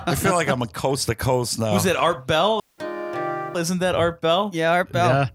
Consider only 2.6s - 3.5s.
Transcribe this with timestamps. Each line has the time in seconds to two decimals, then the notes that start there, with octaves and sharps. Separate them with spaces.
2.80 G#3 D#4 F4 D5
3.13 C3 D#3 G4